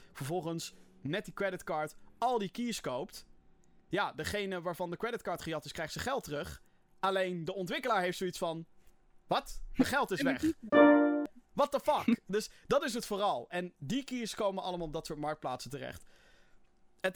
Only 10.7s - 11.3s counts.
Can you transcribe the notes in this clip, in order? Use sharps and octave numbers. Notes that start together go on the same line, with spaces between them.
D4 F4 A#4 D5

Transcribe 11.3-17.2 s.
What the fuck? dus dat is het vooral. En die keys komen allemaal op dat soort marktplaatsen terecht. Het